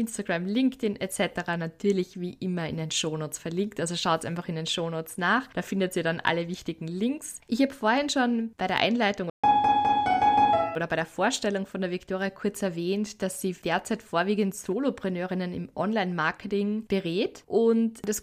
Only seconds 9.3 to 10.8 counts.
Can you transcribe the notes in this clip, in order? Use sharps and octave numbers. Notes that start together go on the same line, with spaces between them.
G#5
G#5
G#5
F#5
G#5
G#5
E5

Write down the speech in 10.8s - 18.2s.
oder bei der Vorstellung von der Victoria kurz erwähnt, dass sie derzeit vorwiegend Solopreneurinnen im Online-Marketing berät und das